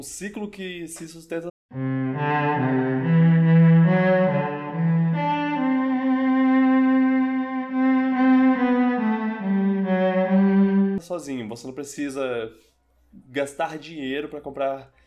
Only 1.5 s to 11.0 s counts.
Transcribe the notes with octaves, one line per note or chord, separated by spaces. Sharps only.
C3
D3
C3
E3
E3
F#3
D3
E3
D4
C4
C4
C4
B3
A3
G3
F#3
G3